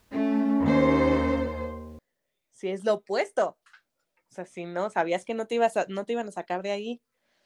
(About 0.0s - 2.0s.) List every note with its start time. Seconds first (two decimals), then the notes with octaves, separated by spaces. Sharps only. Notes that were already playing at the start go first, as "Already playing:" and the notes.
0.12 A3 C#4
0.63 D#2 C5